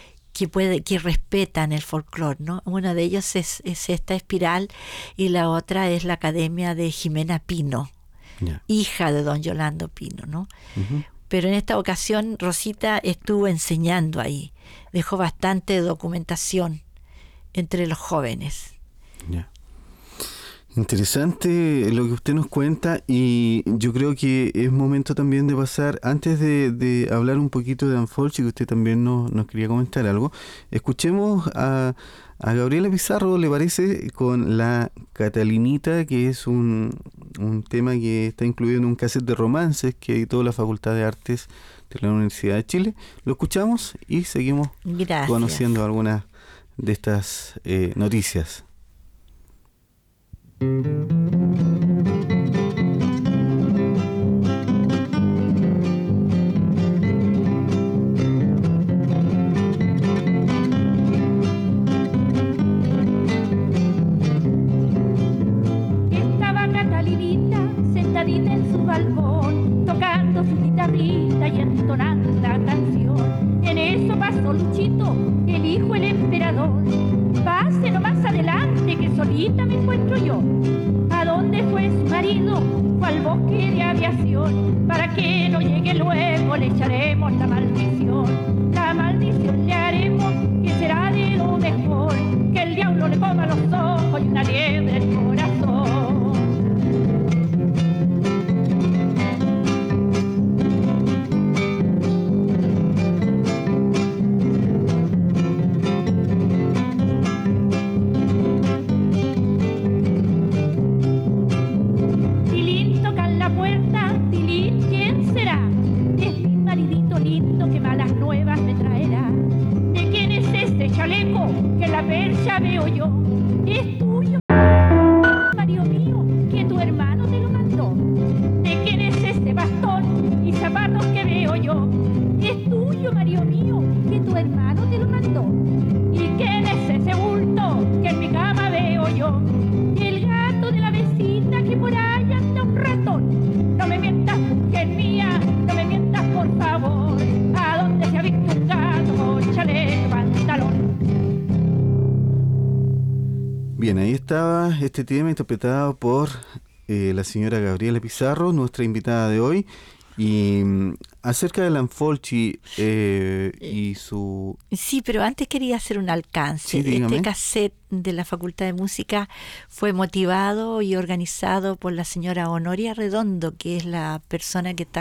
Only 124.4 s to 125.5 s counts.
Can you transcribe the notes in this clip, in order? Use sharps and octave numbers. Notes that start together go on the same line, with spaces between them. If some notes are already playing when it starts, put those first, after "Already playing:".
F2
E4
F#6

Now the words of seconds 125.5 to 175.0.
este tema interpretado por eh, la señora Gabriela Pizarro, nuestra invitada de hoy. Y mm, acerca de Lanfolchi eh, y su... Sí, pero antes quería hacer un alcance. Sí, este cassette de la Facultad de Música fue motivado y organizado por la señora Honoria Redondo, que es la persona que está